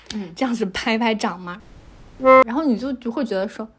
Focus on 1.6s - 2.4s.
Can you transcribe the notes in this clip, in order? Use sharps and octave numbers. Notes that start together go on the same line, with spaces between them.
C4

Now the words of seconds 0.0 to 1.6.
嗯，这样子拍拍掌嘛？